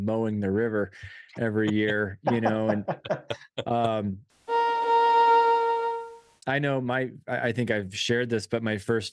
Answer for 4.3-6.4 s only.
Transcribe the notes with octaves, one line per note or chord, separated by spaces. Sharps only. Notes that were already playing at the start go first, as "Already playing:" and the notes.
A#4
A#4